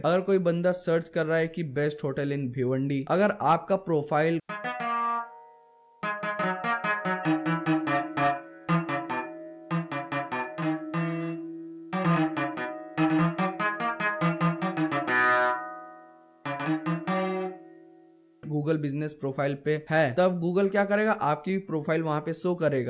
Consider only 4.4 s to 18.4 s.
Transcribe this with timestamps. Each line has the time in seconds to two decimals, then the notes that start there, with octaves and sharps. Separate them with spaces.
4.49 G#3
4.64 B3
4.80 A#3
6.03 G#3
6.23 G#3
6.39 G#3
6.43 F#3
6.64 A#3
6.84 G#3
7.05 F#3
7.25 D#3
7.46 E3
7.66 D#3
7.87 C#3
8.17 C#3
8.69 E3
8.89 C#3
9.10 B2
9.71 E3
9.91 C#3
10.12 C#3
10.32 B2
10.58 E3
10.62 D#3
10.94 E3
11.93 F#3
12.04 E3
12.16 D#3
12.37 C#3
12.57 B2
12.98 D#3
13.10 D#3
13.19 E3
13.38 F#3
13.60 G#3
13.80 A#3
14.00 G#3
14.21 E3
14.41 E3
14.62 F#3
14.77 D#3
14.92 C#3
15.07 B2
16.45 C#3
16.60 C#3
16.66 D#3
16.86 E3
17.07 F#3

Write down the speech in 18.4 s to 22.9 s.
गूगल बिज़नेस प्रोफ़ाइल पे है, तब गूगल क्या करेगा? आपकी प्रोफ़ाइल वहाँ पे शो करेगा।